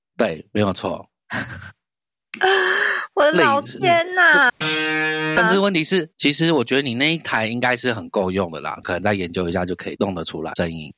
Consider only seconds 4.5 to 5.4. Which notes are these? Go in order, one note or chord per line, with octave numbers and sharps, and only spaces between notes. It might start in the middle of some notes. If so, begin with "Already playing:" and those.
D#3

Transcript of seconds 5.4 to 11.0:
但是问题是，其实我觉得你那一台应该是很够用的啦，可能再研究一下就可以弄得出来声音。